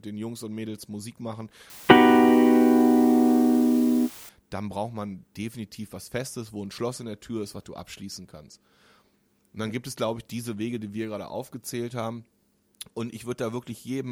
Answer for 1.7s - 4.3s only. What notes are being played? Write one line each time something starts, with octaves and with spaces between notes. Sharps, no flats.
B3 D#4 F#4 G4 B4